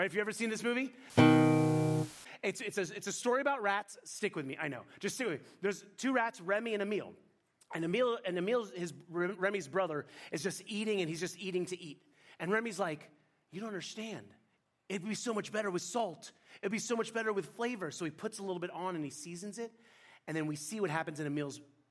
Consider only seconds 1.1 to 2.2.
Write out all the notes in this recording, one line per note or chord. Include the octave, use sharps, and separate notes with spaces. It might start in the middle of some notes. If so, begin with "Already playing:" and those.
B2 D#3